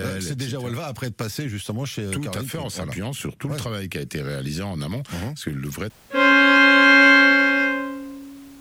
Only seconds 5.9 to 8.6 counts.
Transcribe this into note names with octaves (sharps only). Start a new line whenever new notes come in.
C#4 C5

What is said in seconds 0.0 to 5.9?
Euh, C'est déjà où elle va après être passée justement chez euh, Tout à fait, en. Voilà. s'appuyant sur tout le travail qui a été réalisé en amont, parce que le vrai